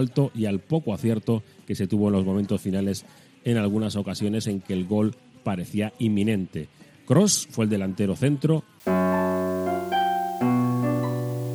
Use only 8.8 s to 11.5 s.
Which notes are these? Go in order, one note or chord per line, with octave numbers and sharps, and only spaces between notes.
F#2
A5
F4
G5
B2
D4
B5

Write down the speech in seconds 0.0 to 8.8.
alto y al poco acierto que se tuvo en los momentos finales en algunas ocasiones en que el gol parecía inminente. Cross fue el delantero centro